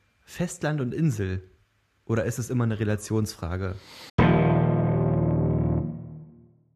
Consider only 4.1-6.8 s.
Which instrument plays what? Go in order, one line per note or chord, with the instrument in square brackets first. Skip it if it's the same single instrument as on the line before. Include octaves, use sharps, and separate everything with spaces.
[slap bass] D#1 D#2 F3